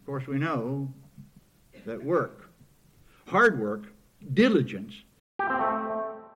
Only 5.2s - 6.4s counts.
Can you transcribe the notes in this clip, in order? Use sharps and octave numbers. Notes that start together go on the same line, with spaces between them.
G4
C4
A3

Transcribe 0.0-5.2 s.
course, we know that work, hard work, diligence,